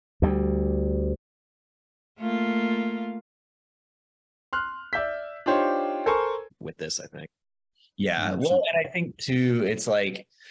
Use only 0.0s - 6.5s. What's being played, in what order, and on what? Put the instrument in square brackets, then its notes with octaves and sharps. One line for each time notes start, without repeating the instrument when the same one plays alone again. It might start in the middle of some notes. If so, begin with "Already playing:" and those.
[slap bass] D2 G3
[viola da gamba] A3 A#3 F4
[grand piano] C6 F6 F#6
D5 E5 G6 B6
D4 D#4 F4 G4 C5 C#5
A4 A#4 C5 G#5 C#6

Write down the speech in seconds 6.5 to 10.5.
with this, I think. Yeah. Well, and I think too, it's like,